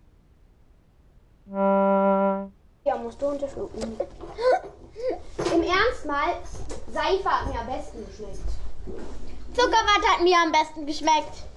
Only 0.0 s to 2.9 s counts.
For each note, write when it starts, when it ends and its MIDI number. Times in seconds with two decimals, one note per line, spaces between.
1.49 2.45 55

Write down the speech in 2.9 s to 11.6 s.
ja, musst du unterschlucken. Im Ernst mal, Seife hat mir am besten geschmeckt. Zuckerwatte hat mir am besten geschmeckt.